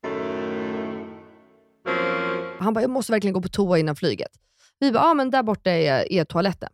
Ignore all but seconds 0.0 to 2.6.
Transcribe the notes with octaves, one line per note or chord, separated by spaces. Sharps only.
F#2 A2 D#3 A3
F#2 F3 F#3 A#3 C4 C#4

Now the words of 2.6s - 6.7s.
Han bara, jag måste verkligen gå på toa innan flyget. Vi bara, ja men där borta är, är toaletten.